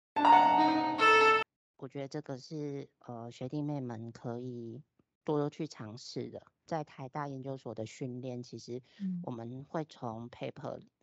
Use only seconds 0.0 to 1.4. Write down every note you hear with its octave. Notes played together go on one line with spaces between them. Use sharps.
D4 A5
A#5
F#5 A5
D#4
A4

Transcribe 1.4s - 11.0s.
我觉得这个是呃学弟妹们可以多多去尝试的。在台大研究所的训练，其实 我们会从 paper，